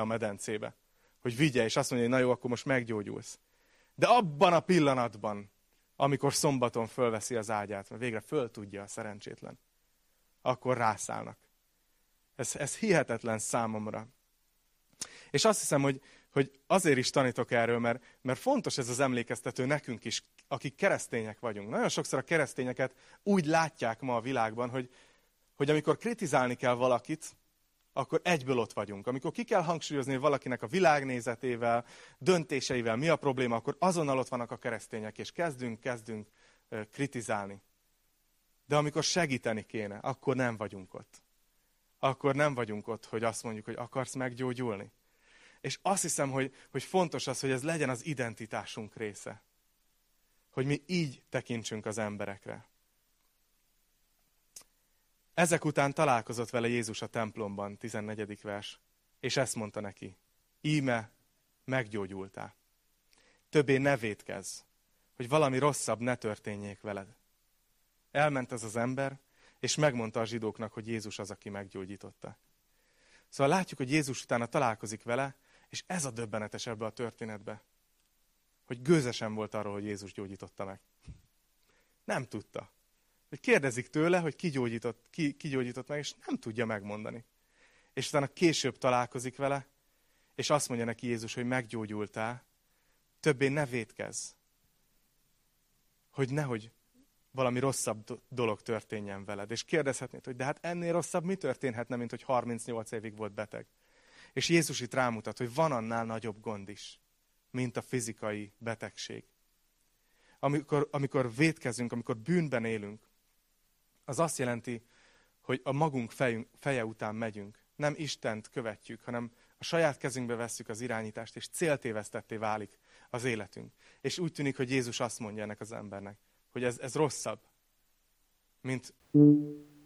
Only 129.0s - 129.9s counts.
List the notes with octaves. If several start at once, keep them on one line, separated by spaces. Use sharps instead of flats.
D3